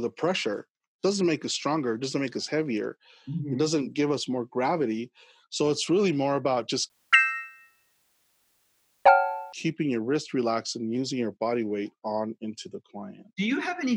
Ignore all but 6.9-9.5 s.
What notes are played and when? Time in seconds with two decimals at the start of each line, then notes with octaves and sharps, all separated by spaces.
7.13 E6 G6 A#6 C7 E7
9.05 C#5 F#5 G5 A5 F6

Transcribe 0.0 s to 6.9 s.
the pressure. It doesn't make us stronger. It doesn't make us heavier. Mm-hmm. It doesn't give us more gravity. So it's really more about just